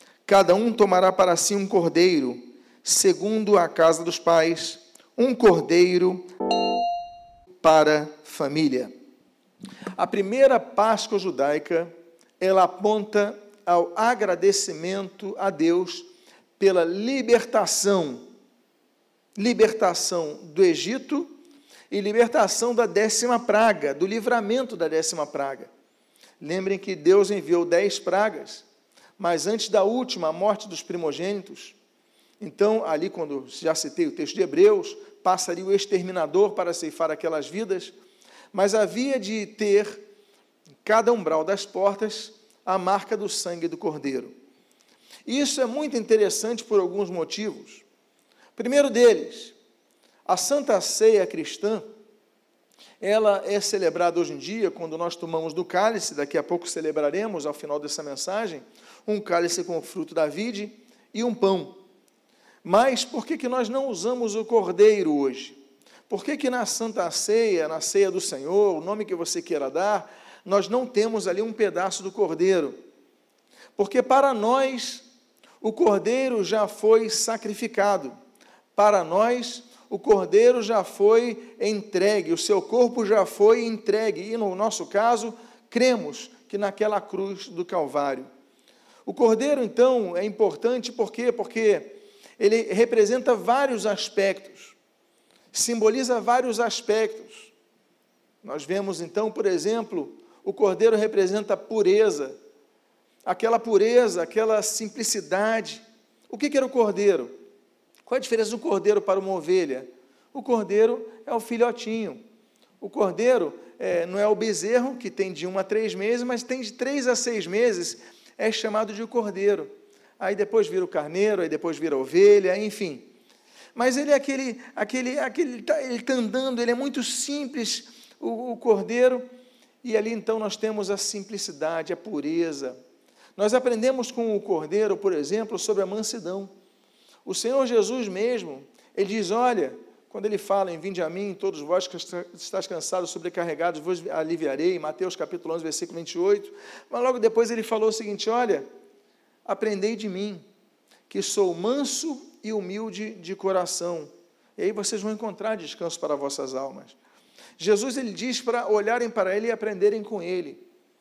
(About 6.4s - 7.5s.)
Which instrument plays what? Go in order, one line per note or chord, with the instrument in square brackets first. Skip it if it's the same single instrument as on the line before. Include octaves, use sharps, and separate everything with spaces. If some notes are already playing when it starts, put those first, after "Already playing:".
Already playing: [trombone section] G3 B3 E4 A4
[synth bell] F5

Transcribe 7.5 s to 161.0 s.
para família. A primeira Páscoa judaica, ela aponta ao agradecimento a Deus pela libertação libertação do Egito e libertação da décima praga, do livramento da décima praga. Lembrem que Deus enviou dez pragas, mas antes da última, a morte dos primogênitos. Então, ali, quando já citei o texto de Hebreus, passaria o exterminador para ceifar aquelas vidas, mas havia de ter, em cada umbral das portas, a marca do sangue do cordeiro. Isso é muito interessante por alguns motivos. Primeiro deles, a Santa Ceia cristã, ela é celebrada hoje em dia quando nós tomamos do cálice, daqui a pouco celebraremos ao final dessa mensagem, um cálice com o fruto da vide e um pão. Mas por que, que nós não usamos o cordeiro hoje? Por que, que na Santa Ceia, na Ceia do Senhor, o nome que você queira dar, nós não temos ali um pedaço do cordeiro? Porque para nós o cordeiro já foi sacrificado. Para nós, o cordeiro já foi entregue, o seu corpo já foi entregue, e no nosso caso, cremos que naquela cruz do Calvário. O cordeiro, então, é importante por quê? Porque ele representa vários aspectos, simboliza vários aspectos. Nós vemos, então, por exemplo, o cordeiro representa a pureza, aquela pureza, aquela simplicidade. O que era o cordeiro? Qual a diferença do cordeiro para uma ovelha? O cordeiro é o filhotinho. O cordeiro é, não é o bezerro, que tem de um a três meses, mas tem de três a seis meses, é chamado de cordeiro. Aí depois vira o carneiro, aí depois vira a ovelha, enfim. Mas ele é aquele, aquele, aquele ele está tá andando, ele é muito simples, o, o cordeiro, e ali então nós temos a simplicidade, a pureza. Nós aprendemos com o cordeiro, por exemplo, sobre a mansidão. O Senhor Jesus mesmo, ele diz: Olha, quando ele fala em Vinde a mim, todos vós que estáis cansados, sobrecarregados, vos aliviarei, Mateus capítulo 11, versículo 28. Mas logo depois ele falou o seguinte: Olha, aprendei de mim, que sou manso e humilde de coração. E aí vocês vão encontrar descanso para vossas almas. Jesus ele diz para olharem para ele e aprenderem com ele.